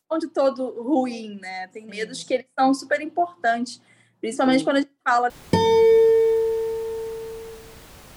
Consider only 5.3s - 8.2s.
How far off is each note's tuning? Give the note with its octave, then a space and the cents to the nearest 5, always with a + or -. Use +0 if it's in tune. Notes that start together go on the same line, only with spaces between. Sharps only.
A4 +40